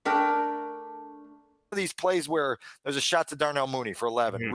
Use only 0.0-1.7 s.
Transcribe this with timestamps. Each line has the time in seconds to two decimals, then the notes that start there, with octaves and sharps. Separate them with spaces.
0.05 A3 D4 A#4 G5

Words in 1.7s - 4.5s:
of these plays where there's a shot to Darnell Mooney for 11, mm-hmm.